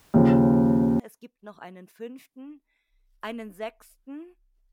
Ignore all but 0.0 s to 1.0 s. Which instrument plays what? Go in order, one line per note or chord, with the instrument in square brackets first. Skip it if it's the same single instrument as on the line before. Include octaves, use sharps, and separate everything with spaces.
[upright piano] D#2 C#3 F3